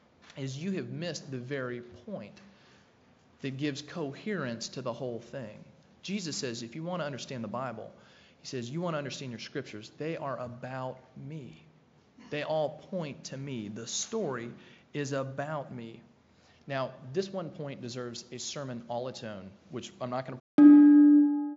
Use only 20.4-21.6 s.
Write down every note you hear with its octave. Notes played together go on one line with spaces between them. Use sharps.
D4